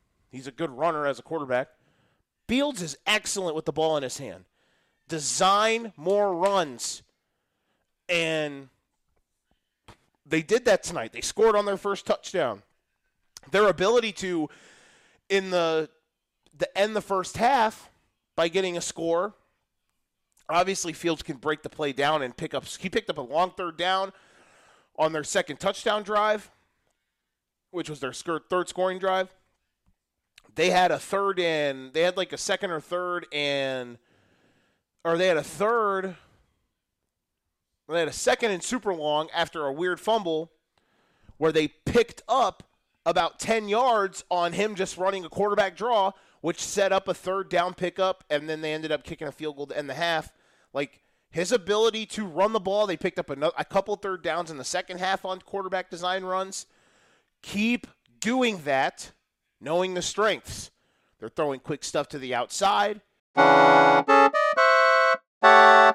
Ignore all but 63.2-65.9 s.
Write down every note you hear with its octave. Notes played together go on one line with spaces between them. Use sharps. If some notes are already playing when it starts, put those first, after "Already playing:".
C#3 E3 C#4 D4 F#5
C#4 G#4 A4 A5
D5 D#5
C5 E5 C#6 F#6
A3 G4 C#5 E5 F#5 A5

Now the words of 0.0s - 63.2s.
He's a good runner as a quarterback. Fields is excellent with the ball in his hand. Design more runs. And they did that tonight. They scored on their first touchdown. Their ability to, in the, the end the first half, by getting a score Obviously, Fields can break the play down and pick up. He picked up a long third down on their second touchdown drive, which was their third scoring drive. They had a third and they had like a second or third and, or they had a third. They had a second and super long after a weird fumble where they picked up about 10 yards on him just running a quarterback draw, which set up a third down pickup, and then they ended up kicking a field goal to end the half. Like his ability to run the ball, they picked up a, a couple third downs in the second half on quarterback design runs. Keep doing that, knowing the strengths. They're throwing quick stuff to the outside,